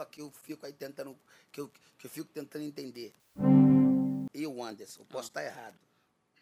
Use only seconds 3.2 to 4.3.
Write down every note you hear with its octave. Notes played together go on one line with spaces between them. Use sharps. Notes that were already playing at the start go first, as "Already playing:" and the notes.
D3 G3 C4